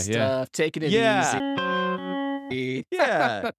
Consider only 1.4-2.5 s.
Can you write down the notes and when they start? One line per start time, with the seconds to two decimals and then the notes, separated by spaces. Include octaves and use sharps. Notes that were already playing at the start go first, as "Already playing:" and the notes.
Already playing: C#4
1.57 F#3 C5
1.98 C#4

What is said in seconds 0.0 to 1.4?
stuff, taking it Yeah.